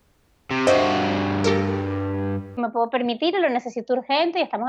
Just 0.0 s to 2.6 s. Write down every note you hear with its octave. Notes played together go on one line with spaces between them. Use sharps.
C3
G2 F#4 C5 D#5 E5
G4 A4 A#4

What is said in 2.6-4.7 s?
me puedo permitir y lo necesito urgente y estamos